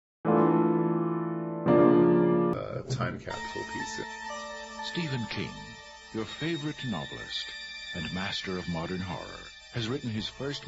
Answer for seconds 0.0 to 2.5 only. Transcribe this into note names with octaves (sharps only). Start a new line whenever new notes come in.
E3 A3 D4 F4 A4
C#3 F3 A#3 D4 F4